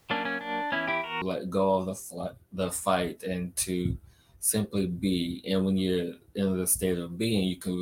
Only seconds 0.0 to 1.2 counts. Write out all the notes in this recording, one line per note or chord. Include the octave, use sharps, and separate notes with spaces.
F#3 A#3 C#4 D4
C#4
D4
E3 B3 C#4 E4
E4 G4
F#4 A#4